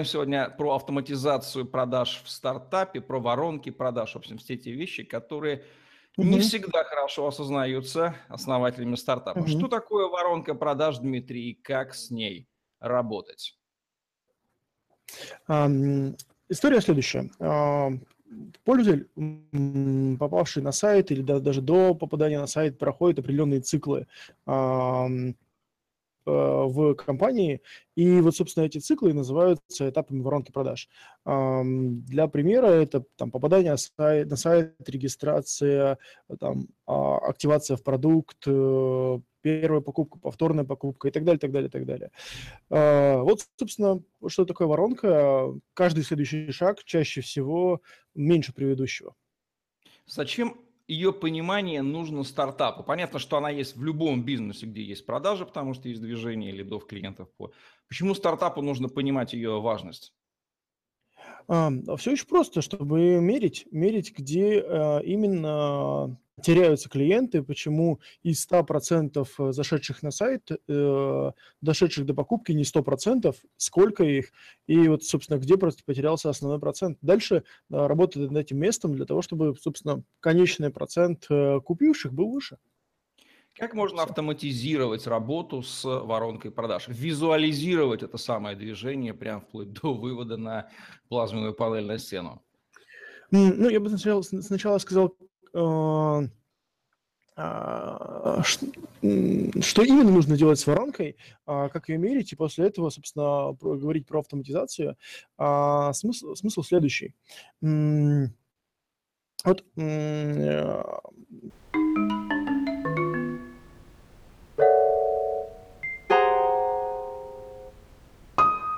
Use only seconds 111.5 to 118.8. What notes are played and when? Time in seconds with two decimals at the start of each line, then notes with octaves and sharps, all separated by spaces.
111.74 D#4
111.96 G#3
112.10 B5
112.31 D4
112.47 C#4
112.67 E5
112.85 D#3
112.97 F4
113.14 B3
114.58 A4 A#4 C#5 D5 E5 F#5
115.83 C7
116.10 G4 G#4 C5 F#5 A#5
118.38 D#6